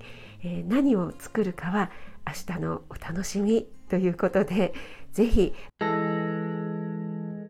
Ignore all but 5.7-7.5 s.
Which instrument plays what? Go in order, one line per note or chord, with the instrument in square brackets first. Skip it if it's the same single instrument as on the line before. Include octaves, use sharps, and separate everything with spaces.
[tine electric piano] E3 A4 A#6 [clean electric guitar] G#3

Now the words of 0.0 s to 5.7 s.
えー、何を作るかは明日のお楽しみということで是非